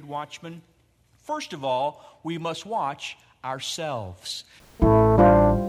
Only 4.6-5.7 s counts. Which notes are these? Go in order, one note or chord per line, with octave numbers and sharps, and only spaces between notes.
A1 A3 E4
G3 D4 F4 C5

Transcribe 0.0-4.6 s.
watchmen? First of all, we must watch ourselves.